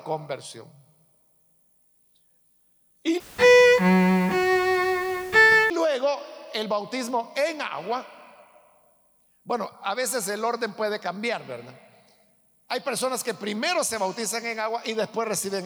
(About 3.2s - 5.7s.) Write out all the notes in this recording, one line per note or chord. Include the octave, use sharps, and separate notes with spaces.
B4
F#3
F#4
A4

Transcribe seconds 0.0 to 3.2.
conversión. Y